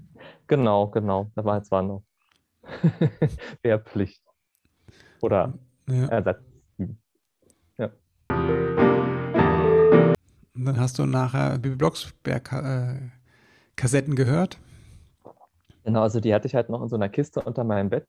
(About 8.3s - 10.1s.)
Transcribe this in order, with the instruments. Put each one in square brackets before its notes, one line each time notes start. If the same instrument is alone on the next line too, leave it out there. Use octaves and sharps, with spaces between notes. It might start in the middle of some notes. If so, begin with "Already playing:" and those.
Already playing: [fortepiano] E2 C3 F3
[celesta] A#4
[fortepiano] F2 C3 G3 A#3 D4 [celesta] A#4
[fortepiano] E2 D3 G3 A#3 E4
[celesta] G4
A4
A4
[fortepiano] C3 E3 A#3 [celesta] D5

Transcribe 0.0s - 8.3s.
Genau, genau. Da war es war noch Wehrpflicht. Oder ja. Ersatz. Ja.